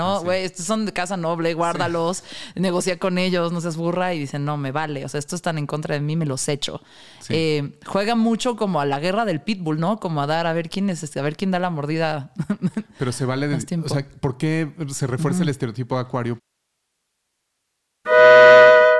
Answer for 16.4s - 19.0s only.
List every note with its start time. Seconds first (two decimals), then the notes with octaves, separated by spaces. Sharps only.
18.09 B4 D#5